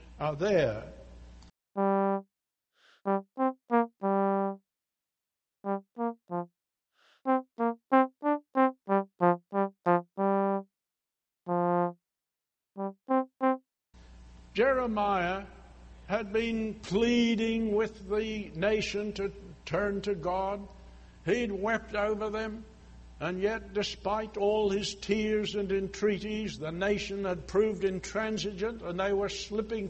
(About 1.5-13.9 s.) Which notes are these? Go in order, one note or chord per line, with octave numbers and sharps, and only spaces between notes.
G3
G3
C4
A#3
G3
G3
A#3
F3
C4
A#3
C4
D4
C4
G3
F3
G3
F3
G3
F3
G3
C4
C4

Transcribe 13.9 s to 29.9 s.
Jeremiah had been pleading with the nation to turn to God. He'd wept over them, and yet, despite all his tears and entreaties, the nation had proved intransigent and they were slipping